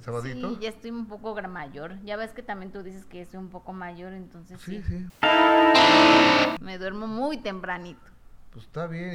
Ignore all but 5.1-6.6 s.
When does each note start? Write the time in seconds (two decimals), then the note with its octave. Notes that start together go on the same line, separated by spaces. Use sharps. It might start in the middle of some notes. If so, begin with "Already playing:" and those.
5.23 D#4 E4 A4 A#4 F5
5.75 C4 D4